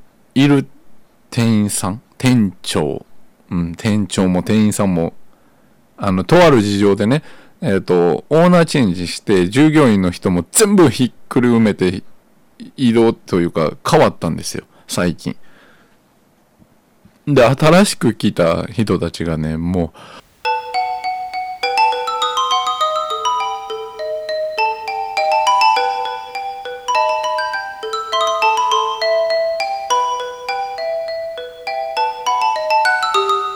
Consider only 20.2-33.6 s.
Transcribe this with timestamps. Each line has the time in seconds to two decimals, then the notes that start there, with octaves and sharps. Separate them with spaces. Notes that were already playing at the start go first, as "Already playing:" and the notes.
20.45 B4 A5
20.74 F#5
21.04 F#5
21.34 F#5
21.63 B4 G5
21.78 A5
21.92 B4
22.07 E6
22.22 B4 D#6
22.37 C6
22.51 F#5 C6
22.67 D#6
22.81 D#5 D#6
22.96 E6
23.10 A4 D#6
23.25 B5
23.40 G5
23.70 A4
23.99 D#5
24.29 D#5
24.58 A4 A5
24.88 G5
25.17 D#5 G5
25.32 A5
25.47 G5 B5
25.61 A5
25.76 B4 G5
26.05 B4
26.35 G5
26.65 B4
26.88 B5
26.95 D#5 A5
27.09 A5
27.23 D#5 B5
27.38 G6
27.53 G5 G6
27.83 A4
27.93 E6
28.12 E5 C6
28.21 D#6
28.27 C6
28.42 A4 A5
28.57 B5
28.72 A4 C6
29.02 E5
29.30 E5
29.60 G5
29.90 B4 B5
30.20 B4
30.49 B4 G5
30.78 E5
31.08 E5
31.38 B4
31.67 E5 G5
31.97 B4 A5
32.26 F#5 B5
32.42 A5
32.56 D#5
32.70 A5
32.85 F#5 F#6
33.03 E6
33.14 G4 D#6
33.29 D#6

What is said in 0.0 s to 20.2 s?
いる店員さん、店長、うん、店長も店員さんも、あの、とある事情でね、えっ、ー、と、オーナーチェンジして、従業員の人も全部ひっくり埋めて、移動というか変わったんですよ、最近。で、新しく来た人たちがね、も